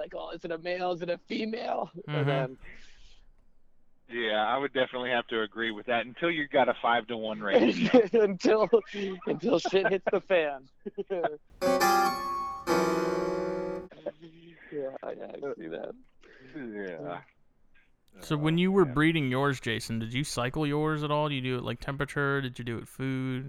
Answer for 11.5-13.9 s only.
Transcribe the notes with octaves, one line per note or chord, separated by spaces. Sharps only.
C3 F#3
G3 F4 G#4 D5 G5 C6
C#6
F#2 E3 F3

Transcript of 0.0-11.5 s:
like, oh, is it a male? Is it a female? Mhm. And then Yeah, I would definitely have to agree with that until you got a five to one ratio. until until shit hits the fan.